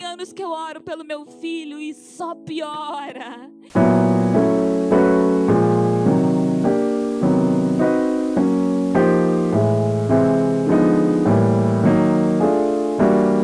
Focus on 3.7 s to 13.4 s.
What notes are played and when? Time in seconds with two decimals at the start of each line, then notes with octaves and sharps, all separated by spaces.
3.75 A#2 F#3 B3 E4
4.34 F#3 A3 C#4 E4
4.91 F#3 A3 C#4 F#4 B4
5.48 A#2 F3 G#3
6.06 C3 D#3 F#3
6.64 A#3 D4 G4
7.21 C3 D#3 F#3 B3
7.79 C4 D#4 F#4 B4 D#5
8.36 F#3 A#3 C#4
8.94 F3 A#3 D#4 G4 C5
9.53 A2 E3 G#3
10.09 C3 E3 G#3 C4
10.67 D3 F3 G#3 B3 D#4
11.26 A2 E3 G3 A#3
11.83 D#3 F#3 A#3 D#4
12.40 A3 D4 F4 G#4
12.98 E3 G3 A#3 D4 F#4